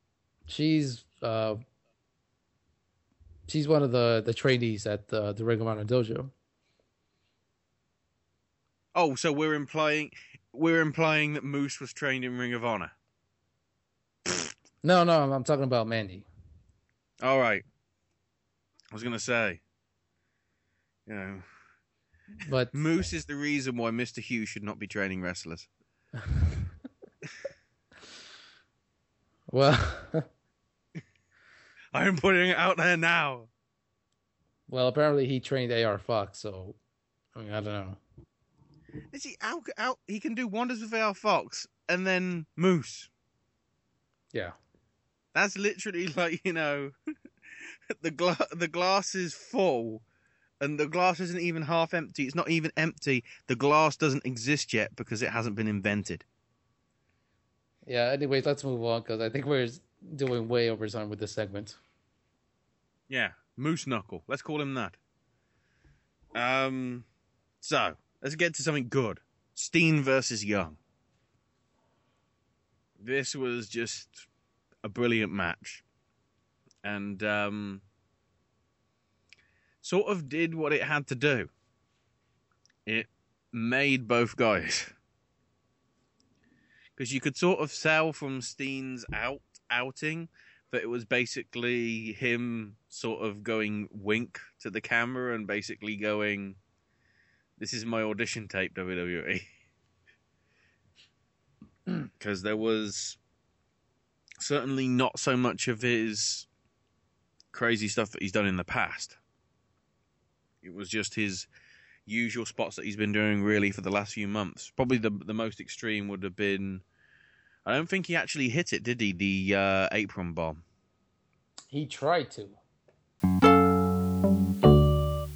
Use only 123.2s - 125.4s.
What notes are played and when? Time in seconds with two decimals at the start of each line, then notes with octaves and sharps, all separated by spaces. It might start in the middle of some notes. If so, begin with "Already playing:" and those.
123.24 F#2
123.42 F#2 C#4 A4 F5
124.24 G3
124.64 D2 D3 F#4 D5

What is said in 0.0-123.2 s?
She's uh, she's one of the the trainees at the, the Ring of Honor dojo. Oh, so we're implying we're implying that Moose was trained in Ring of Honor. No, no, I'm, I'm talking about Mandy. All right. I was gonna say, you know, but Moose is the reason why Mister Hughes should not be training wrestlers. Well, I'm putting it out there now. well, apparently he trained AR Fox, so I mean, I don't know. Is he out? Out? He can do wonders with AR Fox and then Moose. Yeah. That's literally like you know, the gla- the glass is full, and the glass isn't even half empty. It's not even empty. The glass doesn't exist yet because it hasn't been invented. Yeah. Anyways, let's move on because I think we're doing way over time with this segment. Yeah, Moose Knuckle. Let's call him that. Um, so let's get to something good. Steen versus Young. This was just a brilliant match, and um, sort of did what it had to do. It made both guys because you could sort of sell from Steen's out outing that it was basically him sort of going wink to the camera and basically going, "This is my audition tape, WWE." Because there was certainly not so much of his crazy stuff that he's done in the past. It was just his usual spots that he's been doing really for the last few months. Probably the the most extreme would have been. I don't think he actually hit it, did he? The uh, apron bomb. He tried to.